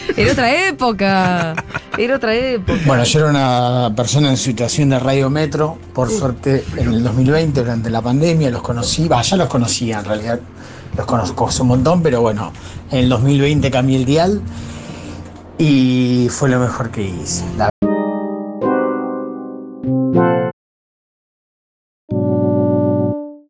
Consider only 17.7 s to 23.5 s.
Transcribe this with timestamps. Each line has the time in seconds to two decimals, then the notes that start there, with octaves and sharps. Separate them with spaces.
17.82 G3 G#3 D#4 D#5
18.61 C4 D#4 F#4 G4 B4 C5
19.83 C3 C4
20.13 A#2 F3 F4 A4 C5 F#5
22.11 G#2 B2 F#3 D4